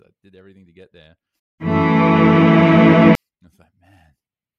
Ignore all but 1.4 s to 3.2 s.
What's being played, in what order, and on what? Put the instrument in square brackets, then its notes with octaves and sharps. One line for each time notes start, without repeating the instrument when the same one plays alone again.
[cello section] F#2 E3 A3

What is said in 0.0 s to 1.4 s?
I did everything to get there.